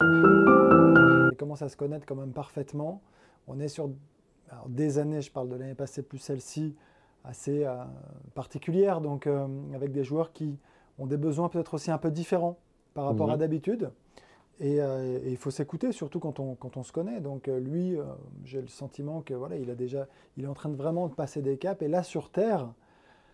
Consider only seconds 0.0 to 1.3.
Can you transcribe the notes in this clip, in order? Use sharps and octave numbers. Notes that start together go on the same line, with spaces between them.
E3 F6
G3 E6
C4 D6
E3 E6
C3 F6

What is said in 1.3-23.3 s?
Il commence à se connaître quand même parfaitement. On est sur alors, des années, je parle de l'année passée plus celle-ci, assez euh, particulière, donc euh, avec des joueurs qui ont des besoins peut-être aussi un peu différents par rapport Mhm. à d'habitude. Et, euh, et il faut s'écouter, surtout quand on, quand on se connaît. Donc euh, lui, euh, j'ai le sentiment que voilà, il a déjà, il est en train de vraiment de passer des caps. Et là sur terre,